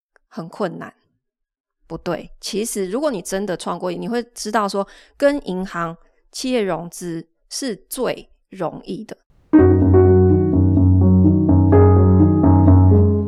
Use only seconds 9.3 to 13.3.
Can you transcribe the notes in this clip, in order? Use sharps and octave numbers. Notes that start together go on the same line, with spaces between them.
D#4
F#2 F#4
F#2
F#4
F#3
D#3
F#2
F#2
F#3
D#3
F#2
F#2 G#4
F#3
D#3
F#2
F#2
G#3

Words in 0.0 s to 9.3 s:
很困难。不对，其实如果你真的创过业，你会知道说，跟银行企业融资是最容易的。